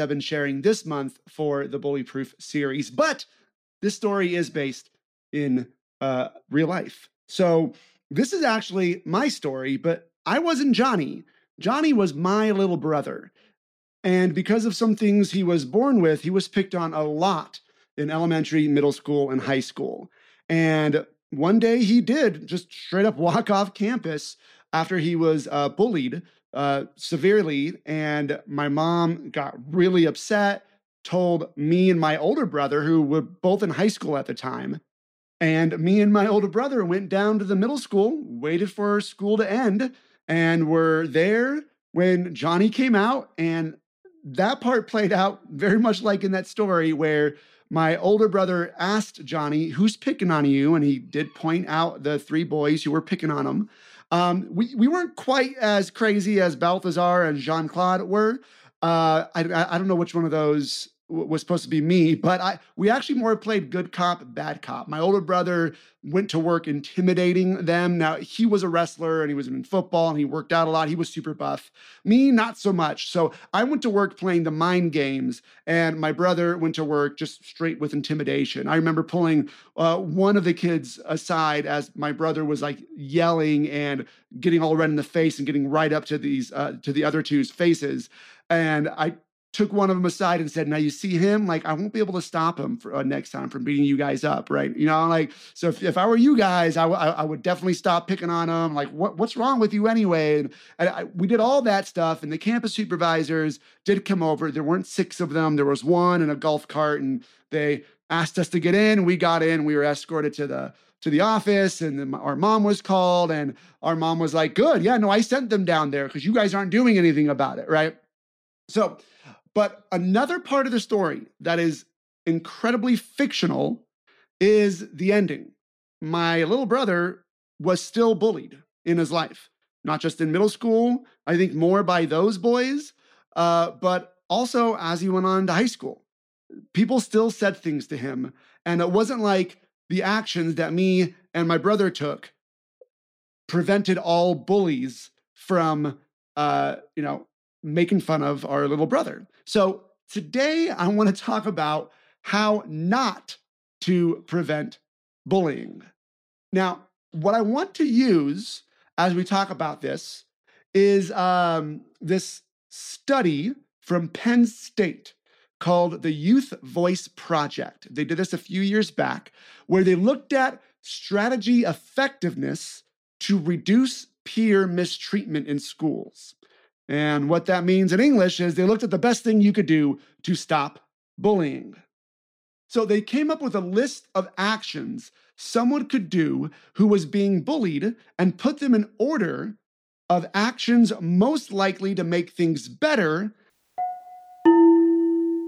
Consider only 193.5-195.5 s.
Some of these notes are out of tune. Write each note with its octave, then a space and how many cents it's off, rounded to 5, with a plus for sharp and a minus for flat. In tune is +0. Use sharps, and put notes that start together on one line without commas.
F#5 -30
E4 +20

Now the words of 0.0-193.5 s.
I've been sharing this month for the Bully Proof series, but this story is based in uh, real life. So this is actually my story, but I wasn't Johnny. Johnny was my little brother. And because of some things he was born with, he was picked on a lot in elementary, middle school, and high school. And one day he did just straight up walk off campus after he was uh, bullied uh, severely. And my mom got really upset, told me and my older brother, who were both in high school at the time, and me and my older brother went down to the middle school, waited for school to end, and were there when Johnny came out. And that part played out very much like in that story where my older brother asked Johnny, Who's picking on you? And he did point out the three boys who were picking on him. Um, we, we weren't quite as crazy as Balthazar and Jean Claude were. Uh, I, I don't know which one of those was supposed to be me, but I we actually more played good cop, bad cop. My older brother went to work intimidating them. Now he was a wrestler and he was in football and he worked out a lot. He was super buff. Me, not so much. So I went to work playing the mind games, and my brother went to work just straight with intimidation. I remember pulling uh, one of the kids aside as my brother was like yelling and getting all red in the face and getting right up to these uh, to the other two's faces. And I took one of them aside and said, "Now you see him, like I won't be able to stop him for, uh, next time from beating you guys up, right? You know, like so if, if I were you guys, I, w- I would definitely stop picking on him. Like what what's wrong with you anyway?" And, and I, we did all that stuff, and the campus supervisors did come over. There weren't six of them; there was one in a golf cart, and they asked us to get in. We got in. We were escorted to the to the office, and then our mom was called, and our mom was like, "Good, yeah, no, I sent them down there because you guys aren't doing anything about it, right?" So but another part of the story that is incredibly fictional is the ending. My little brother was still bullied in his life, not just in middle school, I think more by those boys, uh, but also as he went on to high school. People still said things to him, and it wasn't like the actions that me and my brother took prevented all bullies from, uh, you know, making fun of our little brother. So today I want to talk about how not to prevent bullying. Now, what I want to use as we talk about this is um, this study from Penn State called the Youth Voice Project. They did this a few years back, where they looked at strategy effectiveness to reduce peer mistreatment in schools. And what that means in English is they looked at the best thing you could do to stop bullying. So they came up with a list of actions someone could do who was being bullied and put them in order of actions most likely to make things better